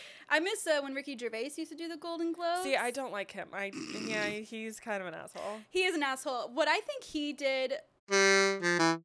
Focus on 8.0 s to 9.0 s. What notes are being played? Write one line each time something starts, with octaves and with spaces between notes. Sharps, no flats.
G3
F3
E3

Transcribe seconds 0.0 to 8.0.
I miss uh, when Ricky Gervais used to do the Golden Globes. See, I don't like him. I yeah, he's kind of an asshole. He is an asshole. What I think he did,